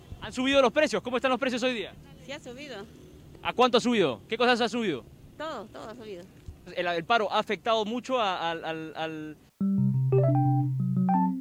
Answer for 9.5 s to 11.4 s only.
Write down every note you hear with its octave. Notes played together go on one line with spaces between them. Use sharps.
G3
C3
C3
C3 G4
D5
E5
D4
G5
C3
C3
F#3
F#3
G5
C4 A5